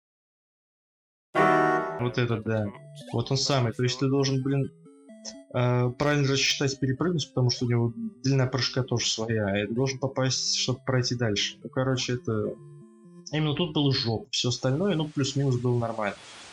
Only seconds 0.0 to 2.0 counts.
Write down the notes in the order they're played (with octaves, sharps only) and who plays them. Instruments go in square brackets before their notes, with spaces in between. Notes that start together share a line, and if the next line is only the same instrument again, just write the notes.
[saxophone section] D#2 D#3 [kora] E3 G3 A4 [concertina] F#4